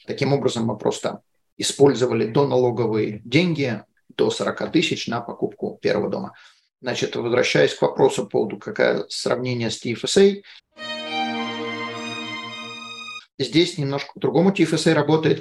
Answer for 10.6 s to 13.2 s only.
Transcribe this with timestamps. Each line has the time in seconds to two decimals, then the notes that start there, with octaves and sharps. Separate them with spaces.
10.79 A#2 A#3 D#4 D#5
11.08 G5
11.37 C6
11.65 C6
11.93 D#6
12.22 C6
12.51 D#6